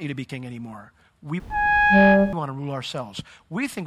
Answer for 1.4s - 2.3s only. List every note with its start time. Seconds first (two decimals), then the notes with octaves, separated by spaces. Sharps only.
1.53 G#5
1.91 G3